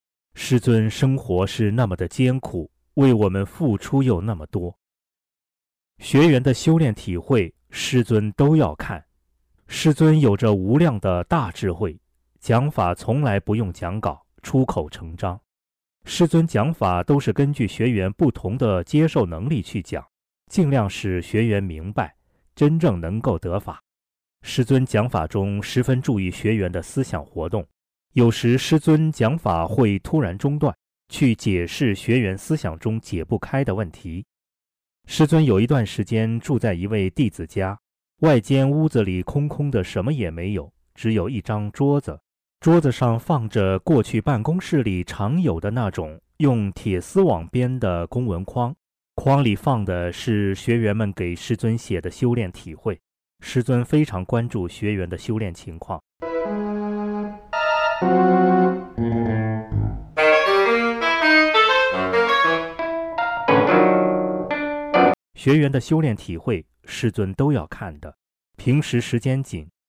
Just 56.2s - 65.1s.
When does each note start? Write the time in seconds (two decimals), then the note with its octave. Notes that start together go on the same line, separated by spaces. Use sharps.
56.22 E4 B4
56.45 G#3
57.53 D#5 E5 A5 A#5 F6
58.02 F3 F#3 C4 F#4
58.98 A#2
59.12 A#2
59.26 A2
59.72 G#1
60.17 D#3
60.32 C#5
60.46 G3
60.65 A#3
61.02 E4
61.22 D#4
61.54 A4
61.69 C5
61.92 F#2
62.12 A#3
62.28 C#5
62.45 E3
62.79 E4
63.18 F5 A#5
63.48 A1 D3 C#4 B4
63.67 D#3 F3 F#3 D4
64.51 D4
64.94 F#2 F3 B3 D4 D5